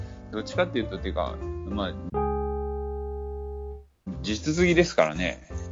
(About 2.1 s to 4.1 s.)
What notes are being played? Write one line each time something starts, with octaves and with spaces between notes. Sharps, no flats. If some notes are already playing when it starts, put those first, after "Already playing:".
C#2 G#4 G5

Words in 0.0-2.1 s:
どっちかっていうと、っていうか、まあ、